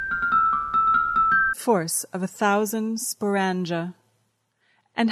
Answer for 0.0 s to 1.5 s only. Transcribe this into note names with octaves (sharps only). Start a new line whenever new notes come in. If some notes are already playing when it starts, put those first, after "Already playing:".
Already playing: G6
F6
F6
E6
D6
E6
E6
F6
E6
G6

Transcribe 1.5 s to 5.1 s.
force of a thousand sporangia. And